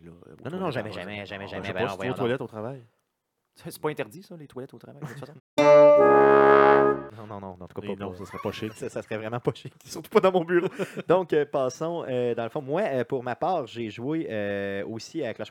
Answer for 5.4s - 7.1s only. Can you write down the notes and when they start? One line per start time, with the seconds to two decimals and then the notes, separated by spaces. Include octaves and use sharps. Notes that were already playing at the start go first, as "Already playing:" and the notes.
5.58 D3 D4
5.98 C#2 G#4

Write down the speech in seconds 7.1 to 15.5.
Non, non, non, en tout cas pas. non, pas- ça serait pas chic. Ça, ça serait vraiment pas chic, surtout pas dans mon bureau. Donc, euh, passons. euh, dans le fond, moi, euh, pour ma part, j'ai joué euh, aussi à Clash